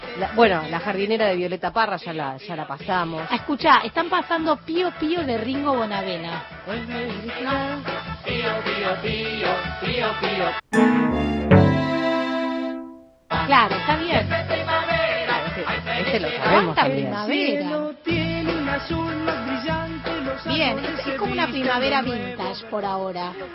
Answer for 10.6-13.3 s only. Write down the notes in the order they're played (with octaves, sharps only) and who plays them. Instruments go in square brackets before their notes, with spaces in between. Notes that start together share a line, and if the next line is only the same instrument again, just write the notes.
[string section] D#3 A3 B3 [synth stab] G#5 A6
[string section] D2 F5
[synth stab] G2 D3 F#3 [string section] C4 E4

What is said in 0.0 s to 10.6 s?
La- bueno, la jardinera de Violeta Parra ya la, ya la pasamos. Ah, escuchá, están pasando Pío Pío de Ringo Bonavena. Pío, pío, pío, pío, pío.